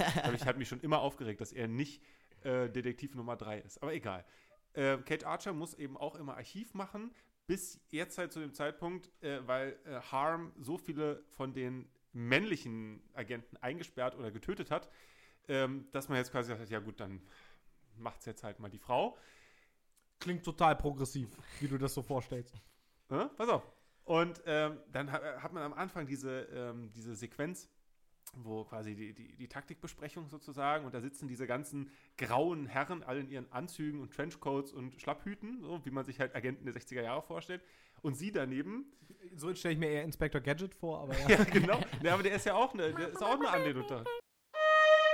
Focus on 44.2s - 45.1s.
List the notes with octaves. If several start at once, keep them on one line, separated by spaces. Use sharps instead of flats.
D#5